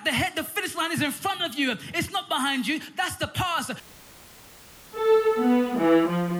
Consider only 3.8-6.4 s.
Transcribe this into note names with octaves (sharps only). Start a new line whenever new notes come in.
A4
B3
E3
F3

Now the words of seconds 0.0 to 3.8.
The head, the finish line is in front of you. It's not behind you. That's the past.